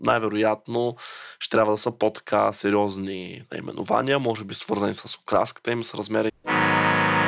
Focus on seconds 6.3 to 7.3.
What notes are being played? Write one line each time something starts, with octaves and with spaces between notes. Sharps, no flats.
G#2 D#3 F#3 B3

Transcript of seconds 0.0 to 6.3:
Най-вероятно ще трябва да са по-така сериозни наименования, може би свързани с окраската им, с размера